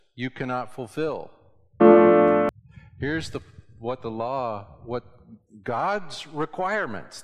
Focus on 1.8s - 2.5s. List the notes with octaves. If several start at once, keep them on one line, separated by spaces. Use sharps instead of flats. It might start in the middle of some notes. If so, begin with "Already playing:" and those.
Already playing: F3 A3 D4 F4